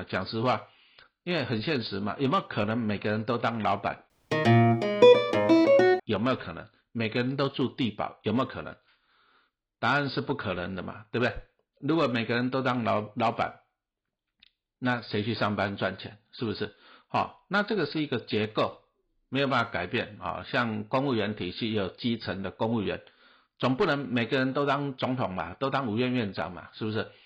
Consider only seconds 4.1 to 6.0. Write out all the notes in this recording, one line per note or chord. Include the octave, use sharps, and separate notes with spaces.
D#3
A#2
G#3
B4
D5
G#2
E4
C#5
F#4